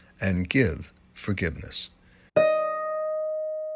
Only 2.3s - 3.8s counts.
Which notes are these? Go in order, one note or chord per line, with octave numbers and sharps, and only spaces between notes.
D#5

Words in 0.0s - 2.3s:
and give forgiveness.